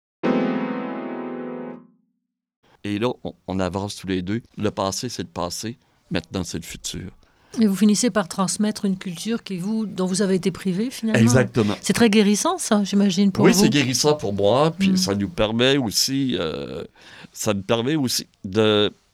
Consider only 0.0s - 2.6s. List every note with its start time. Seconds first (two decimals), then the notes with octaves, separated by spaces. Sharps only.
0.23 E3 F#3 G#3 A3 B3 C4